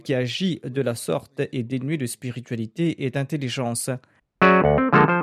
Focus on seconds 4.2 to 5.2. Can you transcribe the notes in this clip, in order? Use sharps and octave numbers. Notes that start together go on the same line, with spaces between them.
F#3 C#4 F#4 G#4 D5 E5
D2 F#5
C4
D3 F3 G#3 A#3 A4
F3 C5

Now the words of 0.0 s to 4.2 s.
qui agit de la sorte est dénué de spiritualité et d'intelligence.